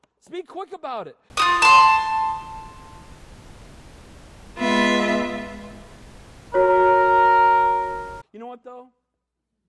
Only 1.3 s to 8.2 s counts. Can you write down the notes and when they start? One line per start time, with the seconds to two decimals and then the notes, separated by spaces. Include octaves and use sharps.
1.37 F4 F#4 D#6
1.62 A5 C6
4.58 G#3 B3 F4 E5
6.54 F#4 A#4 C#5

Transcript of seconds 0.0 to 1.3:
Speak quick about it.